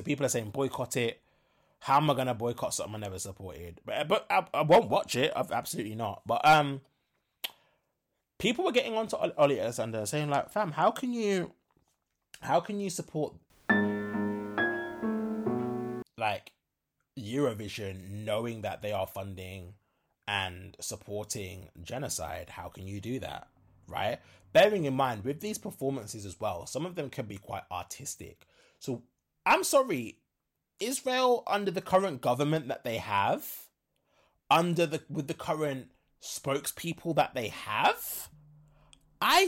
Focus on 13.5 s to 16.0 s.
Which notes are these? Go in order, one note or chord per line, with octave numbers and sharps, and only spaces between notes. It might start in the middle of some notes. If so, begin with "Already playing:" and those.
G#2 A6
G#2
F4 G#6
A3
B2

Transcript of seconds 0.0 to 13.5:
people are saying boycott it. How am I gonna boycott something I never supported? But but I, I won't watch it. I've absolutely not. But um, people were getting onto Ollie Alexander saying like, "Fam, how can you, how can you support